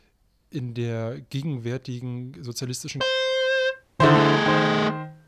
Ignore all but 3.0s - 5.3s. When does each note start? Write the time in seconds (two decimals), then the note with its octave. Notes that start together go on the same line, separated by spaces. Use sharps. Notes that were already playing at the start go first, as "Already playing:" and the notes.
3.01 C5
4.00 D3 D#3 E4 C5
4.15 A3 G#4
4.46 D#3 C5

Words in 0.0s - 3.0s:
in der gegenwärtigen sozialistischen